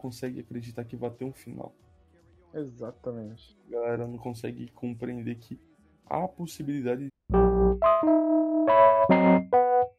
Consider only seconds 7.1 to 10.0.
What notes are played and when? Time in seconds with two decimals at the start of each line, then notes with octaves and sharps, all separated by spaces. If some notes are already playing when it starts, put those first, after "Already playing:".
7.30 A#1 F#3 G4
7.82 E5 C6 D#6
8.03 D#4 E5
8.68 C#5 E5 B5
9.10 F#3 C4 D#5 A#5 C7
9.53 B4 F#5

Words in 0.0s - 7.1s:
consegue acreditar que vai ter um final. Exatamente. A galera não consegue compreender que há a possibilidade